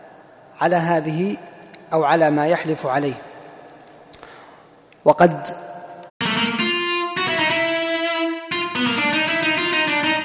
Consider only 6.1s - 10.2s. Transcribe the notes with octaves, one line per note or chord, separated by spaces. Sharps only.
A#3
A3
A#3
F4
F#4
E4
D#4
E4
F4
B3
A#3
D4
D#4
E4
D#4
F4
D#4
D4
D#4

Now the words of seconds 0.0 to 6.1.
على هذه أو على ما يحلف عليه. وقد